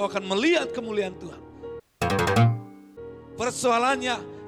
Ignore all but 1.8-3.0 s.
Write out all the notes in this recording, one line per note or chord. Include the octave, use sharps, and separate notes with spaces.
F2
G2
F2
G2
A#2